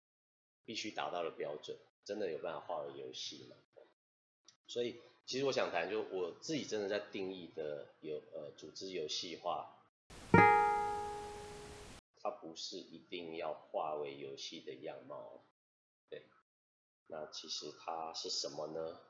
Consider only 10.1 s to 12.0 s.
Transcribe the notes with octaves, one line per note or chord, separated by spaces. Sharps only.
G#4 A#4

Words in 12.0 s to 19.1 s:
它不是一定要化为游戏的样貌，对。那其实它是什么呢？